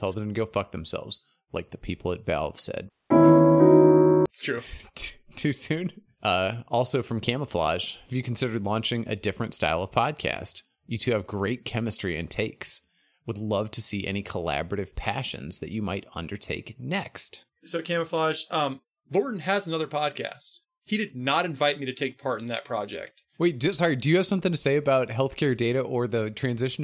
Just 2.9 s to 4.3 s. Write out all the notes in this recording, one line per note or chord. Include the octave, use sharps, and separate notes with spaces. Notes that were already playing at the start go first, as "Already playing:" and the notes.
E2 D#3 C#4 E4
D#4 F#4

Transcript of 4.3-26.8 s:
it's true. Too soon. Uh, also from Camouflage, have you considered launching a different style of podcast? You two have great chemistry and takes. Would love to see any collaborative passions that you might undertake next. So camouflage. Um, Lorton has another podcast. He did not invite me to take part in that project. Wait, do, sorry, do you have something to say about healthcare data or the transition